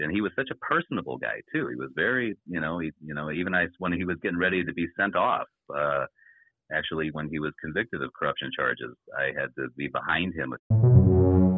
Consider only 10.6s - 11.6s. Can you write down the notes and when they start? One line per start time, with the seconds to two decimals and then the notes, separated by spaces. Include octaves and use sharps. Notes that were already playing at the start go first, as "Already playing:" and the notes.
10.70 A2
10.83 B2
10.94 F#2
11.06 F#2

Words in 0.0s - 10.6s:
And he was such a personable guy too. He was very, you know, he, you know, even I, when he was getting ready to be sent off, uh, actually when he was convicted of corruption charges, I had to be behind him a